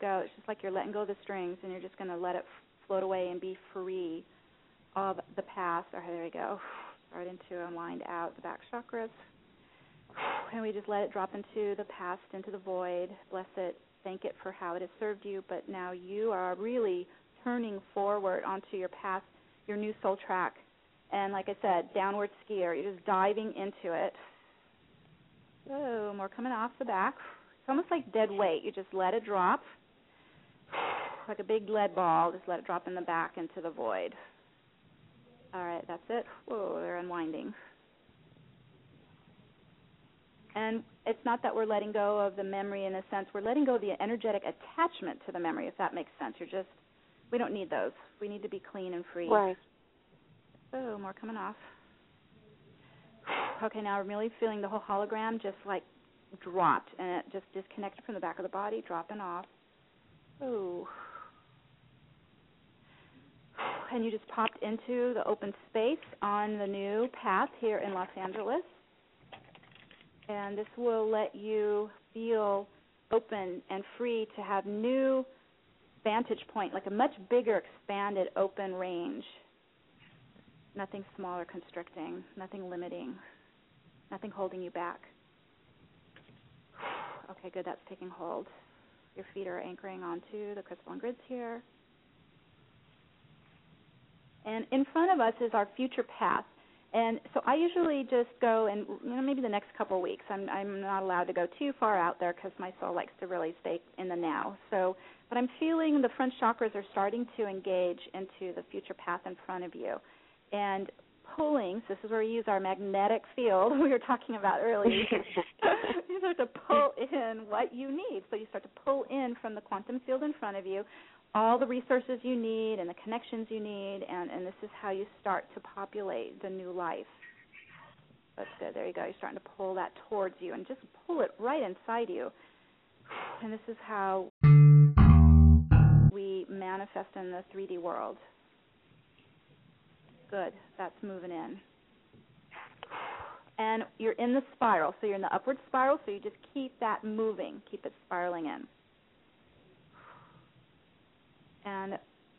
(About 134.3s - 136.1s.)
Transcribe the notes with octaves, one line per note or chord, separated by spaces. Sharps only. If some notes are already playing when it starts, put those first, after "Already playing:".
D3
E1 C#2 G2 C#3
D#2
D1 A2 D#3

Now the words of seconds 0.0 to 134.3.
go. It's just like you're letting go of the strings, and you're just going to let it float away and be free of the past. Or there we go. Start into unwind out the back chakras. And we just let it drop into the past, into the void. Bless it. Thank it for how it has served you. But now you are really turning forward onto your path, your new soul track. And like I said, downward skier. You're just diving into it. So more coming off the back. It's almost like dead weight. You just let it drop like a big lead ball. Just let it drop in the back into the void. All right, that's it. Whoa, they're unwinding. And it's not that we're letting go of the memory in a sense. We're letting go of the energetic attachment to the memory, if that makes sense. You're just, we don't need those. We need to be clean and free. Right. Oh, more coming off. Okay, now I'm really feeling the whole hologram just like dropped and it just disconnected from the back of the body, dropping off. Oh. And you just popped into the open space on the new path here in Los Angeles. And this will let you feel open and free to have new vantage point, like a much bigger, expanded, open range. Nothing small or constricting, nothing limiting, nothing holding you back. Okay, good, that's taking hold. Your feet are anchoring onto the crystalline grids here. And in front of us is our future path. And so I usually just go and you know maybe the next couple of weeks. I'm I'm not allowed to go too far out there because my soul likes to really stay in the now. So, but I'm feeling the front chakras are starting to engage into the future path in front of you, and pulling. So this is where we use our magnetic field we were talking about earlier. you start to pull in what you need. So you start to pull in from the quantum field in front of you all the resources you need and the connections you need, and, and this is how you start to populate the new life. That's good. There you go. You're starting to pull that towards you and just pull it right inside you. And this is how